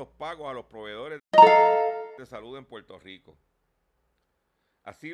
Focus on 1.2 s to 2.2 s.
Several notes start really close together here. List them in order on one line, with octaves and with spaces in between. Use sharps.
D#5 A#5 A4 F5